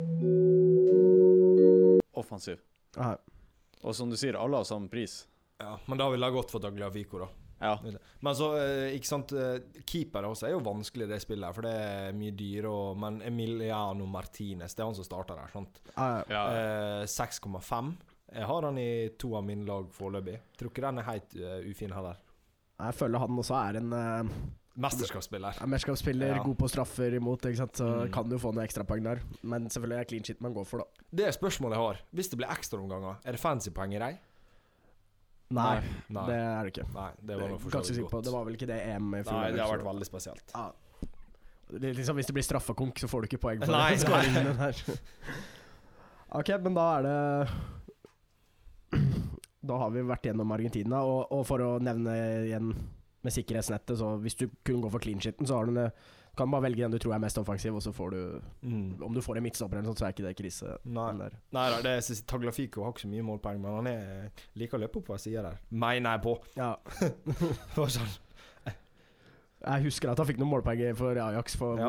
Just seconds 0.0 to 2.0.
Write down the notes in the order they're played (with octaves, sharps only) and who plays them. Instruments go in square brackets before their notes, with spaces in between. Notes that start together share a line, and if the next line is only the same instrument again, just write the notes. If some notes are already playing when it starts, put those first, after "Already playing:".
Already playing: [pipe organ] E3
[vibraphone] B3 F#4 C#5
[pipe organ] F#3 [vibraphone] D4 F#4 A#4
[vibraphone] D4 F#4 A#4